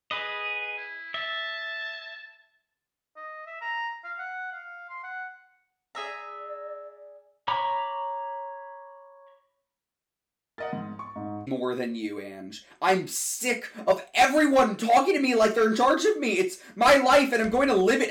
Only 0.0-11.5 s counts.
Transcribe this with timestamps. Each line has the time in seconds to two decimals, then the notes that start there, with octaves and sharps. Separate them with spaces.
0.11 G#4 B4 D#5
0.76 E4
1.14 E5 A5
3.16 D#5
3.47 E5
3.61 A#5
4.04 F5
4.19 F#5
4.52 F5
4.90 C6
5.03 F#5
5.95 G#4 D5 E5 A#5
7.48 C#5 A#5 B5 D6
10.58 A#4 D#5 F#5 A6
10.73 G#2
10.99 C#6
11.16 G#2